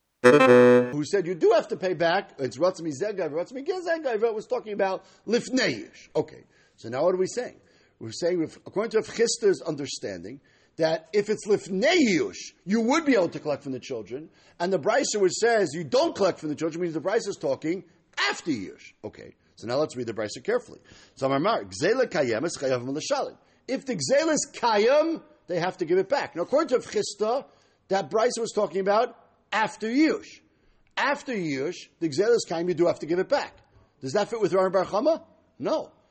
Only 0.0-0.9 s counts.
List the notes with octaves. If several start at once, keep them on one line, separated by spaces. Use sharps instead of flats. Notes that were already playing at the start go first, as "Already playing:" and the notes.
B2
D3
C4
B2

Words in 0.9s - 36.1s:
who said you do have to pay back, it's Ratzmi Zegaiv, Ratzmi Gezegaiv, was talking about Lifnei Yush. Okay, so now what are we saying? We're saying, according to Rav Chisda's understanding, that if it's lifnei you would be able to collect from the children, and the brisa which says you don't collect from the children means the brisa is talking after yush. Okay, so now let's read the brisa carefully. So Mar gzela kayem is chayav If the gzela is kayem, they have to give it back. Now, according to Chisda, that brisa was talking about after yush. After yush, the gzela is kayem, you do have to give it back. Does that fit with Rami Bar Chama? No.